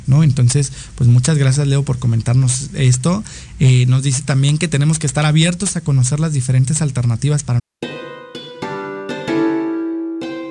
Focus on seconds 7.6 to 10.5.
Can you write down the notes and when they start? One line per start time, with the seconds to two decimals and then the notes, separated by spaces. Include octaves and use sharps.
7.82 B4 C5 D#5
8.35 B4
8.62 G3 D4 G4
9.09 D4 C5
9.27 C#4 E4 G4 A4
10.21 C5 G5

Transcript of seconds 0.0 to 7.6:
¿no? Entonces, pues muchas gracias Leo por comentarnos esto. Eh, nos dice también que tenemos que estar abiertos a conocer las diferentes alternativas para